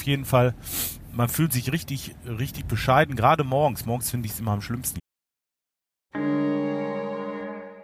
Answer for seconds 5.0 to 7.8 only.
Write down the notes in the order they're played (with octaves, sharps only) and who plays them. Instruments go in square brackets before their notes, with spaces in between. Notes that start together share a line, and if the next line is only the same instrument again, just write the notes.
[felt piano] D3 [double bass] G3 [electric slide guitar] G#3 [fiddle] A#4 C#5